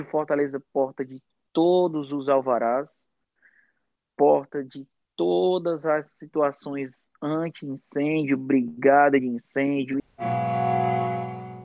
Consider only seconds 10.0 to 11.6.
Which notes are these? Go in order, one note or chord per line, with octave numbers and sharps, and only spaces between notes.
G#2 B2 F#3 F5